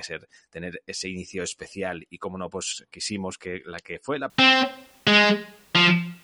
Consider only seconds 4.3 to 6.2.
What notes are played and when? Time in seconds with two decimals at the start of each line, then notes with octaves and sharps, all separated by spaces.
4.39 C4
5.07 G#3
5.76 F3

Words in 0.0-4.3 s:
ser tener ese inicio especial y como no, pues quisimos que la que fue la